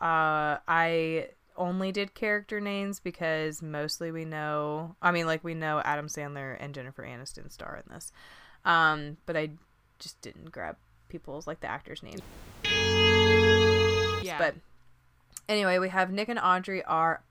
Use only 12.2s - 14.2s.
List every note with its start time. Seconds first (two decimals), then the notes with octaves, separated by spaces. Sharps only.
12.65 F#2 A#3 G#4 A4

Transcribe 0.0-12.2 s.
Uh, I only did character names because mostly we know, I mean, like, we know Adam Sandler and Jennifer Aniston star in this. Um, but I just didn't grab people's, like, the actors' names.